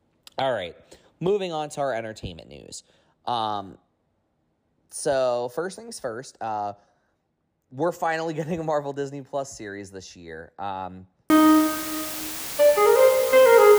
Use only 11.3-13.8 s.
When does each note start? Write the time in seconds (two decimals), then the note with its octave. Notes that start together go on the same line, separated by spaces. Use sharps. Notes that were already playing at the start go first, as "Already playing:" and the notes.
Already playing: D#4
12.59 D5
12.77 G#4
12.86 A#4
12.96 C5
13.33 C5
13.46 A#4
13.58 G#4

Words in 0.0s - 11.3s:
All right, moving on to our entertainment news. Um, so first things first, uh, we're finally getting a Marvel Disney Plus series this year. Um,